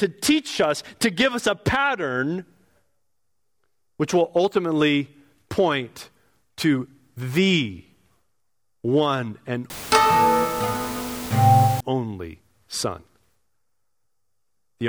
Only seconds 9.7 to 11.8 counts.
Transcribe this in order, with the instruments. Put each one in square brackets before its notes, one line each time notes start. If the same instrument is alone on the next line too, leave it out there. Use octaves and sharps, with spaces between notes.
[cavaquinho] A4 D#5 [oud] D5
[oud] E3 A#3 B3
B3 F4
A2 C3 C4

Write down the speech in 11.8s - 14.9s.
only Son, the